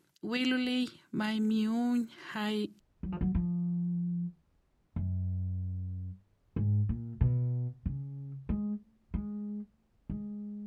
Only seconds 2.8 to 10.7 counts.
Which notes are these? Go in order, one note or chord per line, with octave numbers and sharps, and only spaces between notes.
F#3
F3
F#3
F3
F#2
G#2
A#2
B2
C#3
G#3
G#3
G#3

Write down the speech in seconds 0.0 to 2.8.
wiluli maimiun hay